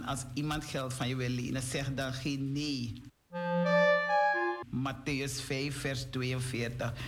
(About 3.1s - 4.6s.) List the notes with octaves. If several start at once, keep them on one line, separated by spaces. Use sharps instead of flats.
F3
D5
G#5
F4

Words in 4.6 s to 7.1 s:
Matthäus 5, vers 42.